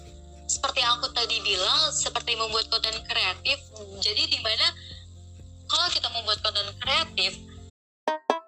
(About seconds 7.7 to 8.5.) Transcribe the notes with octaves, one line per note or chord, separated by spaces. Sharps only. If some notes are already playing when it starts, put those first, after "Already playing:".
D#4
E4